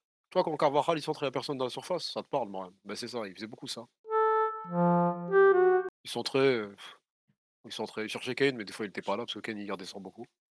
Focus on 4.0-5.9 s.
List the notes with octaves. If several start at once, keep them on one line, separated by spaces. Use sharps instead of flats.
A4
F3
G4
F#4